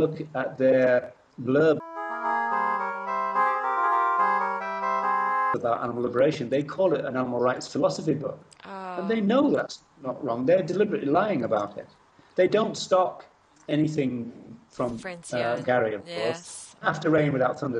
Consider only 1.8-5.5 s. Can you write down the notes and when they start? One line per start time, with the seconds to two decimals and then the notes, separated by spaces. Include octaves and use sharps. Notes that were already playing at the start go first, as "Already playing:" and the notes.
Already playing: E4
1.96 G#4
2.09 A#3 A#4
2.24 G#4
2.51 G3 G#4 C5
2.79 A#4 C#5
2.93 G3
3.06 C5 E5
3.35 C4 G#4 C5
3.46 G4
3.54 G#4
3.63 G4 A#4
3.77 F4
3.83 G#4
3.91 G4 A#4
4.18 G3 G#4 C5
4.40 A#4 C#5
4.60 G3 E5 G5
4.82 C5 E5
5.02 C4 G#4 C5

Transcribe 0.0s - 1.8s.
look at their blurb